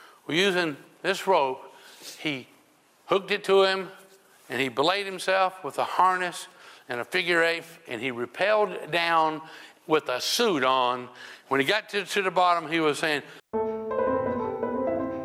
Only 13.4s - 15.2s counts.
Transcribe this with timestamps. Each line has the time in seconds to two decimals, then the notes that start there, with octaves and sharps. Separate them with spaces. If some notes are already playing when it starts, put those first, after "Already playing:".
13.53 A3 A4
13.91 C5
13.98 B4
14.07 C4 C5
14.26 B3 B4
14.39 A4
14.44 G4
14.63 B3 B4
14.74 C4 C5
14.87 E4 E5
14.99 C4 C5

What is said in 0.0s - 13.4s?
using this rope, he hooked it to him and he belayed himself with a harness and a figure eight and he rappelled down with a suit on. When he got to, to the bottom, he was saying,